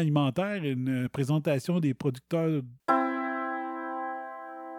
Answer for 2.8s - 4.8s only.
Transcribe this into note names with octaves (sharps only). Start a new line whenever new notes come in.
C4 E4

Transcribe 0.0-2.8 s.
alimentaire est une présentation des producteurs